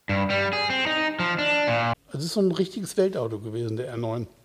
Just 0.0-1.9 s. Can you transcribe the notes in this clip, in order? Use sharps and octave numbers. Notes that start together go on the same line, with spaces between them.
G2
G3
G#4
C4
D#4
F3
D4
A#2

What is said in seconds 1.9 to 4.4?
Also es ist so ein richtiges Weltauto gewesen, der R9.